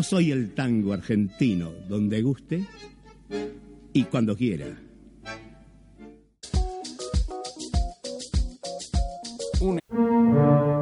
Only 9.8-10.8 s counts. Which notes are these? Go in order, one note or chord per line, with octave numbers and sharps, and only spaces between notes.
A#3
D3